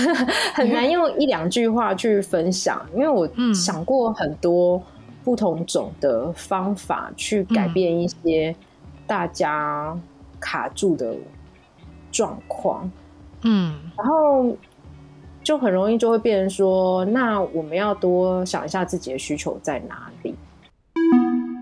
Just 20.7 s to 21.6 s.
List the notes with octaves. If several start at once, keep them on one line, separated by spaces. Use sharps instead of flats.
E4
B3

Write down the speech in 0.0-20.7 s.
很难用一两句话去分享，因为我想过很多。不同种的方法去改变一些大家卡住的状况，嗯，然后就很容易就会变成说，那我们要多想一下自己的需求在哪里，嗯，